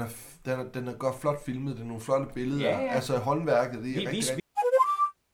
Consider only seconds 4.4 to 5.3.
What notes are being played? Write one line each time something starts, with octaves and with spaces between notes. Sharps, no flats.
G#5
B4
C5
C6
D6